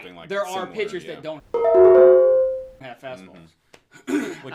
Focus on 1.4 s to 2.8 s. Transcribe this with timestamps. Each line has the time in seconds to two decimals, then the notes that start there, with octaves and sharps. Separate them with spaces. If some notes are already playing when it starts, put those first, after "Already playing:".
1.54 A#4
1.64 E5
1.75 F#4
1.85 G#4
1.95 C5